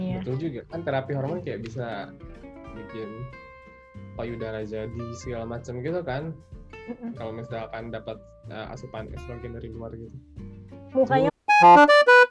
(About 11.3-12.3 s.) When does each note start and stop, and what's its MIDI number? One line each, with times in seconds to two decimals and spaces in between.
11.49 11.62 80
11.62 11.75 53
11.75 11.84 62
11.89 12.01 74
12.08 12.23 71